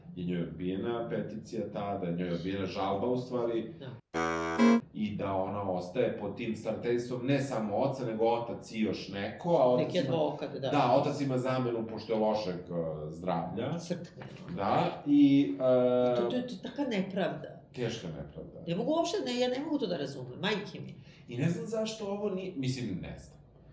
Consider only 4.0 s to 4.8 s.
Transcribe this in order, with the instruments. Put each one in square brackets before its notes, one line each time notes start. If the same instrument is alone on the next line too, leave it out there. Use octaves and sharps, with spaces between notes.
[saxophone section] E2
[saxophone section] C#3 E4 C5 [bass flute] A#3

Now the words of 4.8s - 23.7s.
i da ona ostaje pod tim starateljstvom ne samo oca, nego otac i još neko, a otac Neki advokat, da. Da, otac ima zamenu pošto je lošeg uh, zdravlja. Crkne. Da, i... Uh, to, to, to, to je taka nepravda. Teška nepravda. Ja mogu uopšte, ne, ja ne mogu to da razumem, majke mi. I ne znam zašto ovo nije, mislim, ne znam.